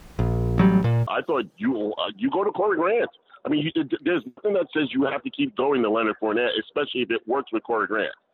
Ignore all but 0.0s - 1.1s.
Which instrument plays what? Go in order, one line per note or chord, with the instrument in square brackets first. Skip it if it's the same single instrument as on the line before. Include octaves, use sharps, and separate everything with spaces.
[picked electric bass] A#1
A1 F#3 G3
A#2